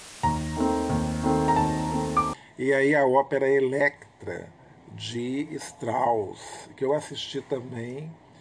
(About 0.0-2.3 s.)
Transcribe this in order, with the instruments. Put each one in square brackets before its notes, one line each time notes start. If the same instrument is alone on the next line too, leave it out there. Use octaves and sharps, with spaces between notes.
[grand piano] D#2 A#5
D#3 A3 C4
D#2
D#3 A3 C4
A#5
D#2 A5
D#3 A3 C4
D6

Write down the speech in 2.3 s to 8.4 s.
E aí a ópera Electra, de Strauss, que eu assisti também